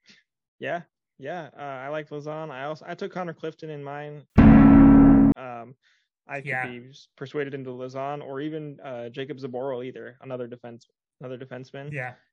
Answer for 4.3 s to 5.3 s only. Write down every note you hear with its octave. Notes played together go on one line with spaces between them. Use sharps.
D1 A3 C#4